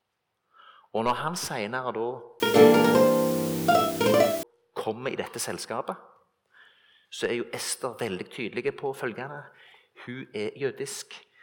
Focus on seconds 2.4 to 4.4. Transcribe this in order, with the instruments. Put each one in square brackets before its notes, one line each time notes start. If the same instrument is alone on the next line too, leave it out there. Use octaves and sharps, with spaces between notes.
[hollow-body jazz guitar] A#4
G2 E3 A#3 D4 A4
A#4
A#4
C5
F5
E5
A#4
C5
D5
E5